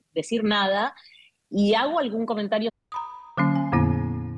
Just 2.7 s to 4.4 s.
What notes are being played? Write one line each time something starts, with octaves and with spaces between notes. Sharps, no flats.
A#5 B5 D#6
D3 F#3 A#3 C#4
G#5
F2 A#2 D3 A#3 B3 E4